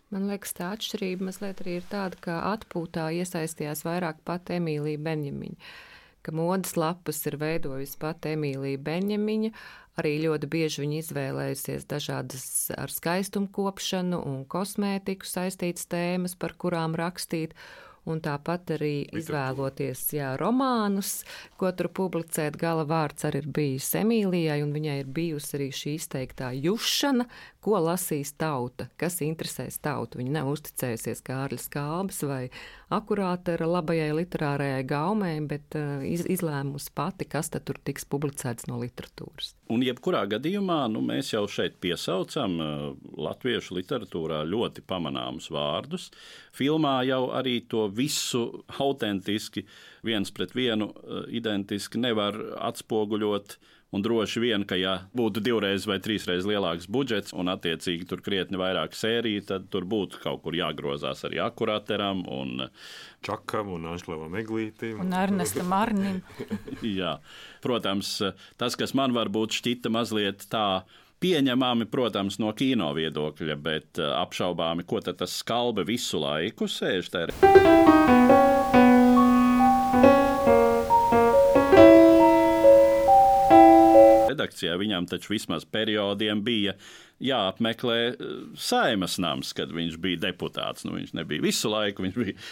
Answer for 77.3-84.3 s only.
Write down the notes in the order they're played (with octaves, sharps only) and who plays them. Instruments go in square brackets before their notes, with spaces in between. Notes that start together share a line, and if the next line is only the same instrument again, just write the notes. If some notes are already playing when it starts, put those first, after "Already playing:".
[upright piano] G4 [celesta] G5
[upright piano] G4
E4
[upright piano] D#4 [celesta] C#6
[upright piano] B3
[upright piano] C#4 [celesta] G5
[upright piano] B3 [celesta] C#5
[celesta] C#6
G5
[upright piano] B3
[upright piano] C#4 [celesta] C#5
[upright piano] A#3 [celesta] C#5
[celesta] A#5
[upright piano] A#3
[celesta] C#5
[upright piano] C#4
G4
[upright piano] E4 [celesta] C#5
[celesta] A#5
C#5
G5
[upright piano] E4 [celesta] G5
[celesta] C#5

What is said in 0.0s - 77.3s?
Man liekas, tā atšķirība mazliet arī ir tāda, ka atpūtā iesaistījās vairāk pat Emīlija Benjamīna ka modes lapas ir veidojusi pati Emīlija Benjamiņa. Arī ļoti bieži viņa izvēlējusies dažādas ar skaistumu kopšanu un kosmētiku saistītas tēmas, par kurām rakstīt un tāpat arī izvēloties jā, romānus, ko tur publicēt. Gala vārds arī ir bijis Emīlijai, un viņai ir bijusi arī šī izteiktā jušana, ko lasīs tauta, kas interesēs tautu. Viņa nav uzticējusies Kārlis Kalbas vai akurāta ar labajai literārajai gaumē, bet uh, iz, izlēmusi pati, kas tad tur tiks publicēts no literatūras. Un jebkurā gadījumā nu, mēs jau šeit piesaucam uh, latviešu literatūrā ļoti pamanāmus vārdus. Filmā jau arī to visu autentiski, viens pret vienu eh, identiski nevar atspoguļot. Un droši vien, ka ja būtu divreiz vai trīsreiz lielāks budžets un attiecīgi tur krietni vairāk sēriju, tad tur būtu kaut kur jāgrozās arī akurāteram un Čakam un Anšlevam Eglītim. Un Ernestam Arnim. Jā, protams, tas, kas man varbūt šķita mazliet tā pieņemami, protams, no kino viedokļa, bet eh, apšaubāmi, ko tas skalbe visu laiku sēž tajā